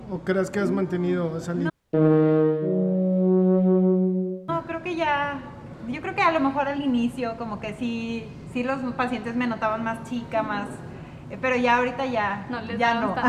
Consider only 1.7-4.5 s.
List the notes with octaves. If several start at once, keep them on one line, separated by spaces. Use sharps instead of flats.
D#3
F#3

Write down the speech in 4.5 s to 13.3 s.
No, creo que ya, yo creo que a lo mejor al inicio como que sí, sí los pacientes me notaban más chica, más, eh, pero ya ahorita ya, No les ya no.